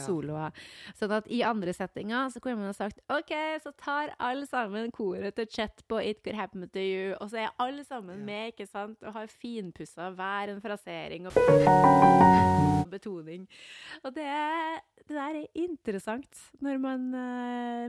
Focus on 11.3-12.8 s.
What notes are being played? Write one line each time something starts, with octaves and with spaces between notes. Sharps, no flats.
B4
D3 A#4 C#5
F#3 F#5 A#5
C#4 G5 B5
F#3 G5 B5
F#2 F#5 A#5
F#2
D3